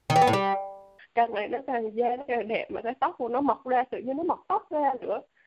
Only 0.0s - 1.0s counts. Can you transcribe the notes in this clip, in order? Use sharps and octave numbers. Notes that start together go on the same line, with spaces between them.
D#3
E3
B3
A2
G3